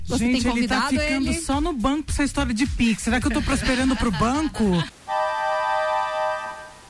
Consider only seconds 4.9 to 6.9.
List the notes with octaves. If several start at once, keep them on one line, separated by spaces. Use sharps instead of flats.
D#5 G5 A5 B5 D6 G6